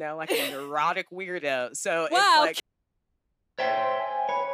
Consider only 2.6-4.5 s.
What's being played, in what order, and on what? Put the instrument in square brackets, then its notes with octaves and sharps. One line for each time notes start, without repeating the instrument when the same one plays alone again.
[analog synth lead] C5 [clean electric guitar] C#5 E5 G5
[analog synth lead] G#5
[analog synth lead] B4 [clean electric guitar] C#5